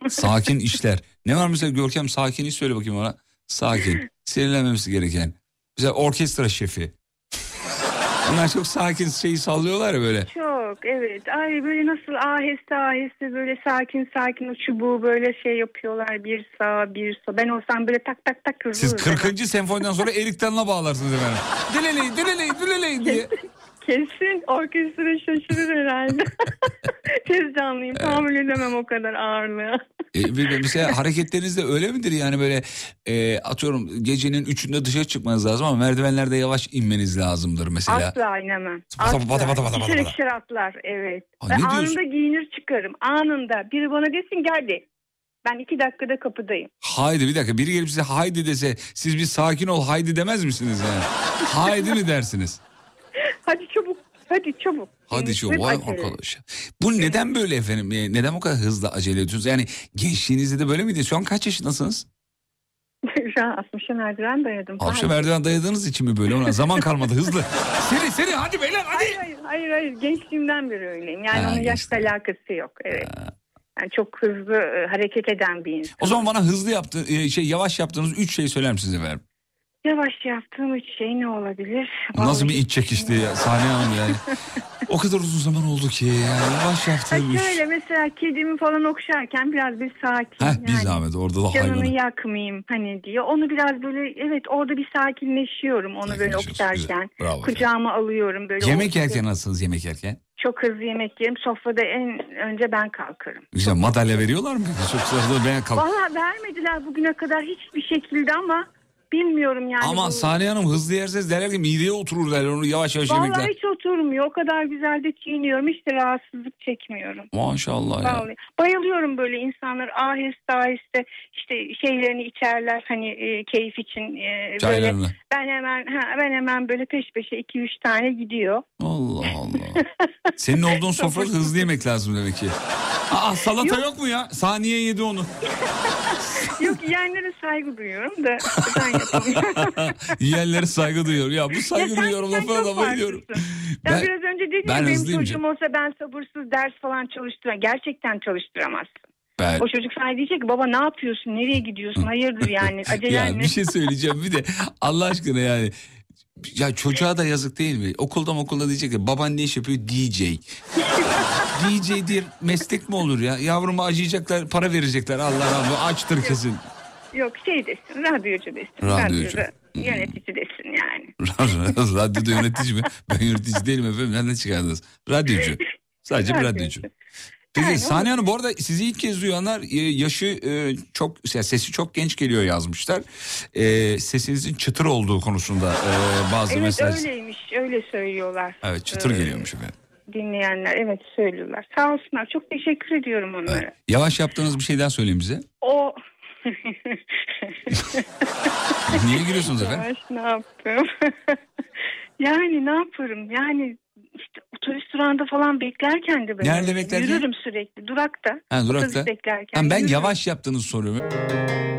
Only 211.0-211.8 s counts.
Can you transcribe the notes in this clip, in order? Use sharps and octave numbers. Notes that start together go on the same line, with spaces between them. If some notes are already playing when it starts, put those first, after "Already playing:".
Already playing: D#3 G#3
C3
C3
A#3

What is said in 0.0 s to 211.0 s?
Sakin işler. Ne var mesela Görkem sakin iş söyle bakayım ona. Sakin. Sinirlenmemesi gereken. Mesela orkestra şefi. Bunlar çok sakin şeyi sallıyorlar ya böyle. Çok evet. Ay böyle nasıl aheste aheste böyle sakin sakin o çubuğu böyle şey yapıyorlar. Bir sağa bir sola. Ben olsam böyle tak tak tak hızlı Siz hızlı. 40. senfoniden sonra Erik Dalı'na bağlarsınız efendim. Dileley, dileley, dileley diye. Kesin orkestra şaşırır herhalde. Tez canlıyım. Tahammül edemem o kadar ağırlığı. E, mesela hareketleriniz de öyle midir yani böyle e, atıyorum gecenin üçünde dışarı çıkmanız lazım ama merdivenlerde yavaş inmeniz lazımdır mesela. Asla inemem. Bata, Asla. bata, bata, bata, bata, İşer atlar evet. Aa, Ben anında giyinir çıkarım. Anında. Biri bana desin geldi. Ben iki dakikada kapıdayım. Haydi bir dakika biri gelip size haydi dese siz bir sakin ol haydi demez misiniz yani? haydi mi dersiniz? Hadi çabuk. Hadi çabuk. Hadi şu vay arkadaş. Bu neden böyle efendim? E, Neden bu kadar hızlı acele ediyorsunuz? Yani gençliğinizde de böyle miydi? Şu an kaç yaşındasınız? Şu an 60'a merdiven dayadım. Alçı Hayır. merdiven dayadığınız için mi böyle? Ona zaman kalmadı hızlı. Seri seri hadi beyler hadi. Hayır, hayır hayır hayır gençliğimden beri öyleyim. Yani Ha, onun yaşla alakası yok. Evet. Yani çok hızlı e, hareket eden bir insan. O zaman bana hızlı yaptı e, şey yavaş yaptığınız üç şey söyler misiniz efendim? Yavaş yaptığım üç şey ne olabilir? Nasıl bir Vallahi- iç çekişti ya Saniye Hanım yani. o kadar uzun zaman oldu ki yani yavaş yaptığım üç. şöyle mesela kedimi falan okşarken biraz bir sakin. Heh bir yani zahmet orada da Canını hayvanı. yakmayayım hani diyor. Onu biraz böyle evet orada bir sakinleşiyorum onu böyle Sakinleşiyorsun, güzel. okşarken. Bravo. Kucağıma alıyorum böyle. Yemek yerken nasılsınız yemek yerken? Çok hızlı yemek yerim. Sofrada en önce ben kalkarım. Güzel madalya veriyorlar mı? Çok sırada ben kalk. Valla vermediler bugüne kadar hiçbir şekilde ama bilmiyorum yani. Ama bu- Saniye Hanım hızlı yerseniz derler ki mideye oturur derler onu yavaş yavaş Vallahi yemekler. hiç oturmuyor. O kadar güzel de çiğniyorum. Hiç de rahatsızlık çekmiyorum. Maşallah ya. Vallahi. Bayılıyorum böyle insanlar aheste aheste işte şeylerini içerler hani e, keyif için e, böyle. Ben hemen ha, ben hemen böyle peş peşe iki üç tane gidiyor. Allah Allah. Senin olduğun sofrada hızlı yemek lazım demek ki. Aa salata yok, mu ya? Saniye yedi onu. Yok yiyenlere saygı duyuyorum da ben. Yiyenlere saygı duyuyorum. Ya bu saygı Ya duyuyorum da bayılıyorum. farklısın. Ya Ben- biraz önce dedin ben ya benim çocuğum olsa ben sabırsız ders falan çalıştıramam. Gerçekten çalıştıramazsın. Ben... O çocuk sana diyecek ki baba ne yapıyorsun nereye gidiyorsun hayırdır yani acelen Ya ne? bir şey söyleyeceğim bir de Allah aşkına yani. Ya çocuğa da yazık değil mi? Okulda okulda diyecek ki baban ne iş yapıyor? DJ. DJ diye meslek mi olur ya? Yavruma acıyacaklar, para verecekler. Allah Allah açtır kesin. Yok şey desin radyocu desin. Radyocu. Radyoda yönetici desin yani. Radyoda yönetici mi? Ben yönetici değilim efendim. Nereden çıkardınız? Radyocu. Sadece bir radyocu. Peki Yani Saniye Hanım bu arada sizi ilk kez duyanlar e, yaşı e, çok sesi çok genç geliyor yazmışlar. E, sesinizin çıtır olduğu konusunda bazı Evet mesaj. öyleymiş öyle söylüyorlar. Evet çıtır Ee, geliyormuş efendim. Dinleyenler evet söylüyorlar. Sağ olsunlar çok teşekkür ediyorum onlara. Yavaş yaptığınız bir şey daha söyleyin bize. O Niye gülüyorsunuz efendim? Ne yaptım? yani ne yaparım? Yani işte otobüs durağında falan beklerken de böyle. Nerede beklerken? Yürürüm sürekli durakta. Ha, durakta. Otobüs beklerken. Ha, ben yürürüm. yavaş yaptığınızı soruyorum.